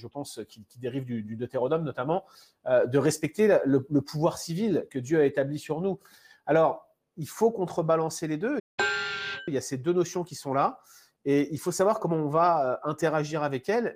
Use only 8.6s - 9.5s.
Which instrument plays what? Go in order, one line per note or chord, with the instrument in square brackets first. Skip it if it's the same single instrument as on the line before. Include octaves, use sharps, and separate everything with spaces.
[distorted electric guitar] G3 C#4 [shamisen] G#4 [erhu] F6 [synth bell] G6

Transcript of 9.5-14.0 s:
Il y a ces deux notions qui sont là, et il faut savoir comment on va euh, interagir avec elles.